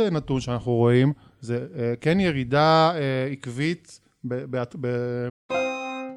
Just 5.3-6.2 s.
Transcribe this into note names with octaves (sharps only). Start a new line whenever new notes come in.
C4 C5 F5 D#6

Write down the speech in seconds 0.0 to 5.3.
נתון שאנחנו רואים, זה אה, כן ירידה אה, עקבית